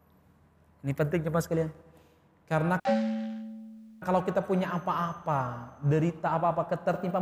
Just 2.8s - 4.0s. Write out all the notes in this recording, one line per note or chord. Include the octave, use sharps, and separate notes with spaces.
A3 C#5 G5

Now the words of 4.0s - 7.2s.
kalau kita punya apa-apa, derita apa-apa, ketertimpa